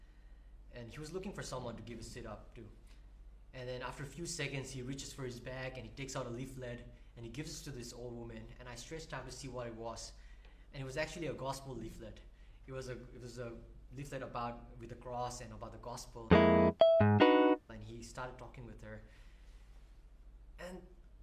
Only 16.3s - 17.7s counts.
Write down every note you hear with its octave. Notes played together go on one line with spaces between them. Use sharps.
F2 G#3 A#3 E4
E5
G#2
D4 D#4 F#4 B4